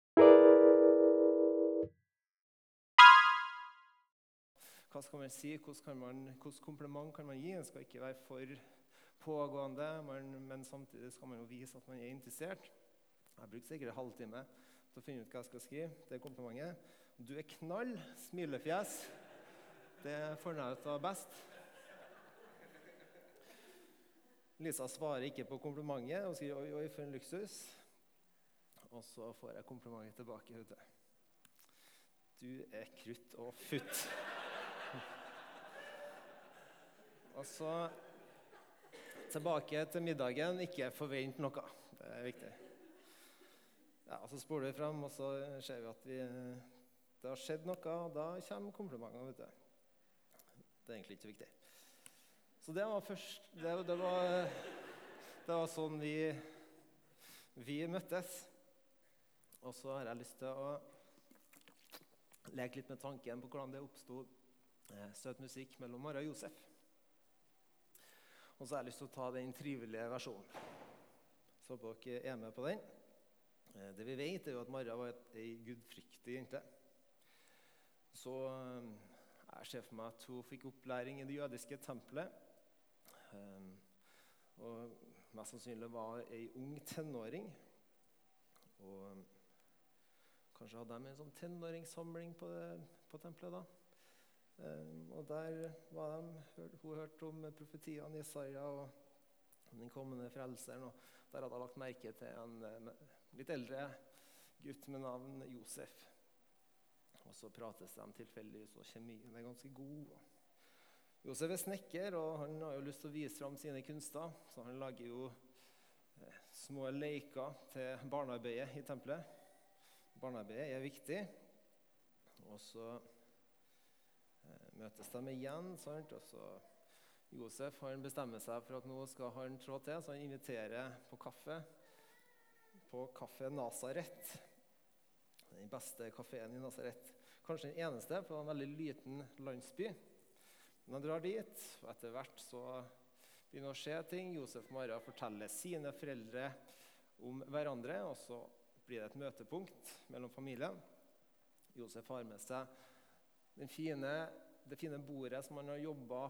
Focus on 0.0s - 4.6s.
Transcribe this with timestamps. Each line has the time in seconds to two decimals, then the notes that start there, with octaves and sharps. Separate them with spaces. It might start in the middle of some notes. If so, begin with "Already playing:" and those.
0.17 E4 G#4 A#4 B4 D5
2.98 B5 C6 D#6 F6 G#6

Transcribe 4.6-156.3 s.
hva skal man si, hvordan, kompliment kan man gi. Det skal ikke være for pågående, man, men samtidig skal man jo vise at man er interessert. Jeg brukte sikkert en halvtime til å finne ut hva jeg skal skrive. Det er komplimentet. Du er knall. Smilefjes. Det får jeg ut av best. Lisa svarer ikke på komplimentet og sier 'oi, oi, for en luksus'. Og så får jeg komplimentet tilbake. Vet du. du er krutt og futt. og så tilbake til middagen. Ikke forvent noe. Det er viktig. Ja, og Så spoler vi fram, og så ser vi at vi, det har skjedd noe. Og da kommer komplimentene. vet du. Det er egentlig ikke viktig. Så det var, først, det, det var, det var sånn vi, vi møttes. Og så har jeg lyst til å leke litt med tanken på hvordan det oppsto eh, søt musikk mellom Mara og Josef. Og så har jeg lyst til å ta den trivelige versjonen. Så håper dere er med på den. Eh, det vi vet, er jo at Mara var ei gudfryktig jente. Så eh, jeg ser for meg at hun fikk opplæring i det jødiske tempelet. Og mest sannsynlig var ei ung tenåring. Og kanskje hadde de en sånn tenåringssamling på, på tempelet da. Um, og der var de, Hun hørte om profetiene Jesaja og den kommende frelseren. Og der hadde hun lagt merke til en, en litt eldre gutt med navn Josef. Og så prates de tilfeldigvis, og kjemien er ganske god. Josef er snekker, og han har jo lyst til å vise fram sine kunster. Så han lager jo eh, små leker til barnearbeidet i tempelet. Barnearbeidet er viktig. Og så eh, møtes de igjen. Sant? Og så Josef han bestemmer seg for at nå skal han trå til, så han inviterer på kaffe på Kaffe Nasaret. Den beste kafeen i Nasaret. Kanskje den eneste på en veldig liten landsby. Men han drar dit, og etter hvert så begynner å skje ting. Josef og Mara forteller sine foreldre om hverandre, og så blir det et møtepunkt mellom familien. Josef har med seg fine, det fine bordet som han har jobba